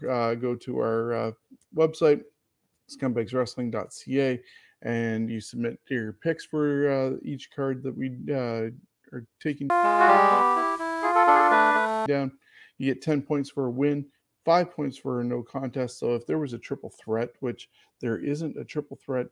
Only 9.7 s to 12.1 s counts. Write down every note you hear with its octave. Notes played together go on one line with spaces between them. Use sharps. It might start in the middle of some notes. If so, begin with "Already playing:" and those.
Already playing: F4
G#3
F#4
G3 G4
B3
E4
E4
F4 G#4
A4
D4 A4
G#4
A4
A3 B4
A3